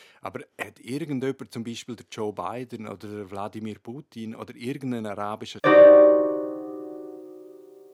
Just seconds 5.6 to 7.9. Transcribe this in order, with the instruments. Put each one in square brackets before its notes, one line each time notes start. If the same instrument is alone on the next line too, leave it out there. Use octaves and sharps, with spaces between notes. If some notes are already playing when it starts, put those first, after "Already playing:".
[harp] D#4 F#4 G4 C5 D5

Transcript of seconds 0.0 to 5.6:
aber hat irgendjemand, zum Beispiel der Joe Biden oder der Wladimir Putin oder irgendein arabischer